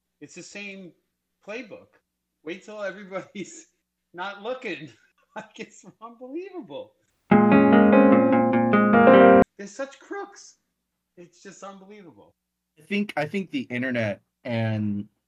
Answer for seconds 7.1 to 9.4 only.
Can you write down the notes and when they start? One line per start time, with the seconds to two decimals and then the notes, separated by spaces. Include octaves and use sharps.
7.31 A#2 G#3
7.52 G#3 C#4
7.72 G#3 A#3
7.93 C4 C#4
8.12 A#2
8.33 A#2
8.53 A#2
8.73 G#3
8.93 A#2 A#3
9.07 C4
9.14 G3
9.20 A#3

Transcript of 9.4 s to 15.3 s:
They're such crooks. It's just unbelievable. I think I think the internet and